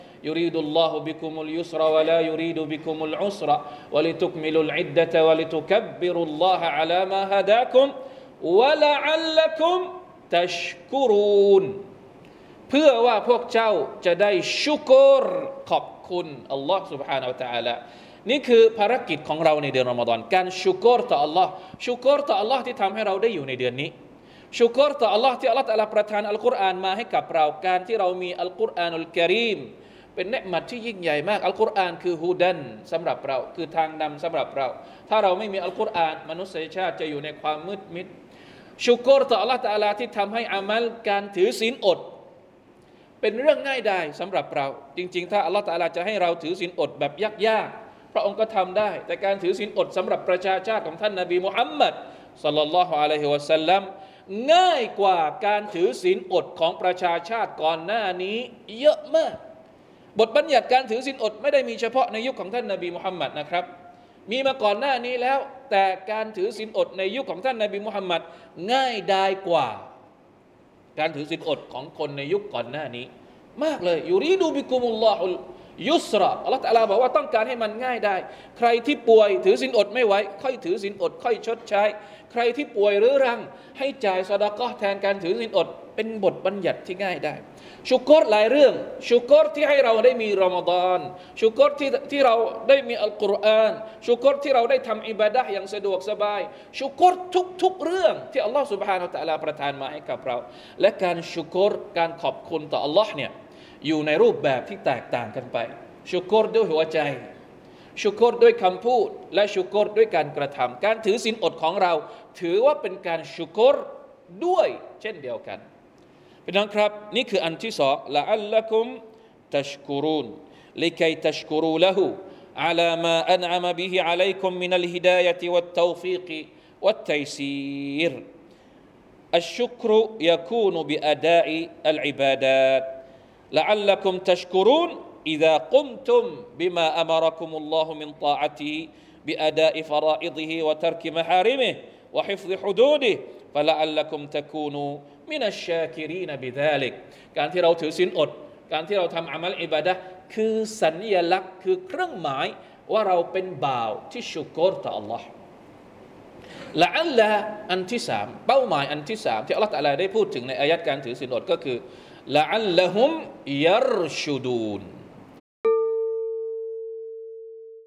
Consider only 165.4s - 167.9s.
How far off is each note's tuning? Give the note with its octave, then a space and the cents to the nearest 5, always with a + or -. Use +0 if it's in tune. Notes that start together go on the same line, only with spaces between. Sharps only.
A4 +35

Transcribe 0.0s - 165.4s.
يريد الله بكم اليسر ولا يريد بكم العسر ولتكملوا العدة ولتكبروا الله على ما هداكم ولعلكم تشكرون. เพื่อว่าพวกเจ้าจะได้ชุกร ขอบคุณอัลลอฮ์ سبحانه และ تعالى นี่คือภารกิจของเราในเดือนรอมฎอนการชุกรต่ออัลลอฮ์ชุกรต่ออัลลอฮ์ที่ทำให้เราได้อยู่ในเดือนนี้ชุกรต่ออัลลอฮ์ที่อัลลอฮ์ตะลาประทานอัลกุรอานมาให้กับเราการที่เรามีอัลกุรอานุลกิริมเป็นเนืมัดที่ยิ่งใหญ่มากอัลกุรอานคือฮูดันสำหรับเราคือทางนำสำหรับเราถ้าเราไม่มีอัลกุรอานมนุษยชาติจะอยู่ในความมืดมิดชุกรต่ออัลลอฮ์ตะลาที่ทำให้อามัลการถือศีลอดเป็นเรื่องง่ายดายสำหรับเราจริง ๆ ถ้าอัลลอฮฺตาลาจะให้เราถือศีลอดแบบยากๆพระองค์ก็ทำได้ แต่การถือศีลอดสำหรับประชาชาติของท่านนาบีมุฮัมมัดสัลลัลลอฮุอะลัยฮิวะสัลลัมง่ายกว่าการถือศีลอดของประชาชาติก่อนหน้านี้เยอะมากบทบัญญัติการถือศีลอดไม่ได้มีเฉพาะในยุคของท่านนาบีมุฮัมมัดนะครับมีมาก่อนหน้านี้แล้วแต่การถือศีลอดในยุคของท่านนาบีมุฮัมมัดง่ายดายกว่าการถือศีลอดของคนในยุคก่อนหน้านี้มากเลยอยู่รีดูบิกุมุลลอฮุยุสระอัลลอฮฺตะลาบอกว่าต้องการให้มันง่ายได้ใครที่ป่วยถือศีลอดไม่ไหวค่อยถือศีลอด ค่อยชดใช้ใครที่ป่วยหรือรังให้จ่ายสดาก็แทนการถือศีลอด เป็นบทบัญญัติที่ง่ายได้ชุกรหลายเรื่องชุกรที่ให้เราได้มีรอมฎอนชุกรที่ที่เราได้มีอัลกุรอานชุกรที่เราได้ทำอิบาดะอย่างสะดวกสบายชุกรทุกทุกเรื่องที่อัลลอฮฺสุบฮานาอัลลอฮฺประทานมาให้กับเราและการชุกรการขอบคุณต่ออัลลอฮ์เนี่ยอยู่ในรูปแบบที่แตกต่างกันไปชุกรด้วยหัวใจชุกรด้วยคำพูด และชุกรด้วยการกระทำการถือศีลอดของเราถือว่าเป็นการชุกรด้วยเช่นเดียวกันพี่น้องครับนี่คืออันที่สองละอัลละกุมตัชกุรุน لكي تشكروا له على ما أنعم به عليكم من الهداية والتوفيق والتيسير الشكر يكون بأداء العبادات لعلكم تشكرون إذا قمتم بما أمركم الله من طاعته بأداء فرائضه وترك محارمه وحفظ حدوده فلعلكم تكونوا มินัชชาคิรีนบิดาลิกการที่เราถือศีลอดการที่เราทำอามัลอิบาดะคือสัญลักษณ์คือเครื่องหมาย ว่าเราเป็นบ่าวที่ชุกรต่อ Allah ละอัลละอันที่สามเป้าหมายอันที่สามที่อัลลอฮฺตะลาได้พูดถึงในอายัดการถือศีลอดก็คือละอัลละฮุมยัรชูดูน